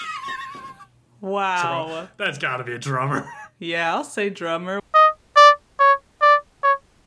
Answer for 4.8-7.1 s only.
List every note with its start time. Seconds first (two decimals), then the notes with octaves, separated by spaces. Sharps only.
4.94 D#5
5.36 D5
5.79 C#5
6.22 D5
6.63 C#5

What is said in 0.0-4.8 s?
Wow. That's got to be a drummer. Yeah, I'll say drummer.